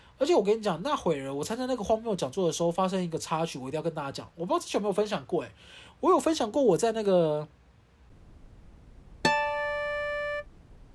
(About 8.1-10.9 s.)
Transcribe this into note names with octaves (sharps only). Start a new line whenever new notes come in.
D5 A5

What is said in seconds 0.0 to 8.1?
而且我跟你讲，那会儿我参加那个荒谬讲座的时候，发生一个插曲，我一定要跟大家讲。我不知道之前有没有分享过，诶，我有分享过我在那个